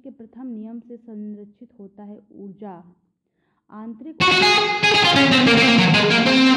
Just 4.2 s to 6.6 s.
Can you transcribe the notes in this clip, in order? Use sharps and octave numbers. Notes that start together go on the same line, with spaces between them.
F#4
F#4
G#4
G#4
G#4
F4
C#4
C4
A#3
A#3
C4
A#3
F#3
G#3
A#3
C4